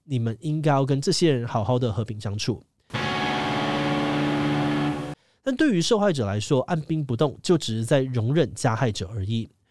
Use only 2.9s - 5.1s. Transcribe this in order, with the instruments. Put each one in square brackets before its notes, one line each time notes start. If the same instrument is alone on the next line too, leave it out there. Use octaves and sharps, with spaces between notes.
[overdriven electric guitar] D2 C#4